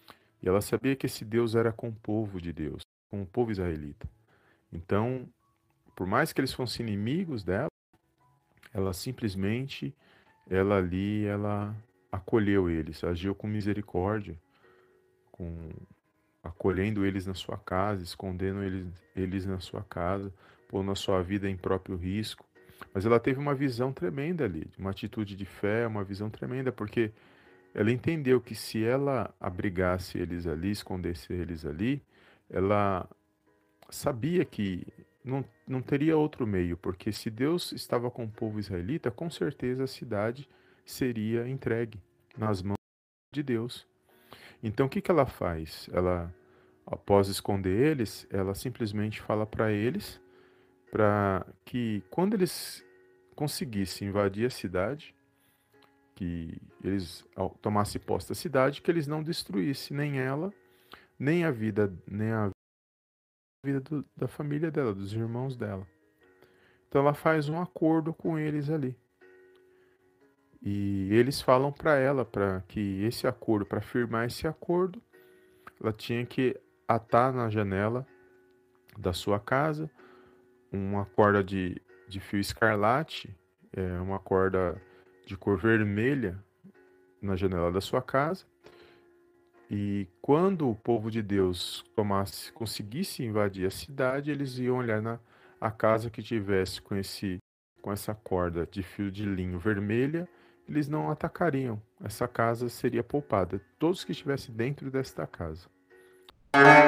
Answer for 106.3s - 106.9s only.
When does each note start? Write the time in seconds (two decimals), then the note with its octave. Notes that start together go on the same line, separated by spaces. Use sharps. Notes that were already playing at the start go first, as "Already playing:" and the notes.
106.54 C#3
106.65 D3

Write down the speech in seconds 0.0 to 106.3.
E ela sabia que esse Deus era com o povo de Deus, com o povo israelita. Então, por mais que eles fossem inimigos dela, ela simplesmente, ela ali, ela acolheu eles, agiu com misericórdia, com acolhendo eles na sua casa, escondendo eles, eles na sua casa, pondo a sua vida em próprio risco. Mas ela teve uma visão tremenda ali, uma atitude de fé, uma visão tremenda, porque ela entendeu que se ela abrigasse eles ali, escondesse eles ali, ela sabia que não, não teria outro meio, porque se Deus estava com o povo israelita, com certeza a cidade seria entregue nas mãos de Deus. Então o que, que ela faz? Ela, após esconder eles, ela simplesmente fala para eles para que quando eles conseguissem invadir a cidade, que eles tomassem posse da cidade, que eles não destruíssem nem ela, nem a vida, nem a vida do, da família dela, dos irmãos dela. Então ela faz um acordo com eles ali. E eles falam para ela para que esse acordo, para firmar esse acordo, ela tinha que atar na janela da sua casa uma corda de, de fio escarlate, é, uma corda de cor vermelha na janela da sua casa. E quando o povo de Deus tomasse, conseguisse invadir a cidade, eles iam olhar na a casa que tivesse com esse com essa corda de fio de linho vermelha, eles não atacariam. Essa casa seria poupada, todos que estivessem dentro desta casa.